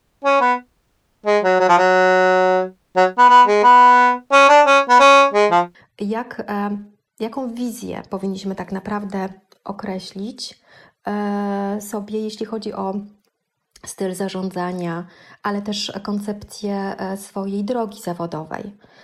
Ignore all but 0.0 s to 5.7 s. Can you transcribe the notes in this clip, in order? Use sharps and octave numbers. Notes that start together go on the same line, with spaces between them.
C#4
B3
G#3
F#3
F#3
F3
F#3
F#3
B3
B3
G#3
B3
C#4
D4
C#4
B3
C#4
G#3
F3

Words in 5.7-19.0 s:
jak, e, jaką wizję powinniśmy tak naprawdę określić e, sobie, jeśli chodzi o styl zarządzania, ale też koncepcję e, swojej drogi zawodowej.